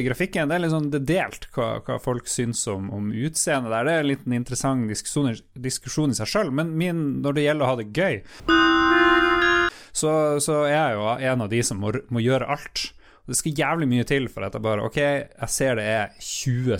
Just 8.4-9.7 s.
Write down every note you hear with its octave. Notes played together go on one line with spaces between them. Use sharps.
C4 E4 D#6 F#6 G6
F4
F4
F6 G#6 F7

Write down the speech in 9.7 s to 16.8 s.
så, så er jeg jo en av de som må, må gjøre alt. Det skal jævlig mye til for at jeg bare Ok, jeg ser det er 20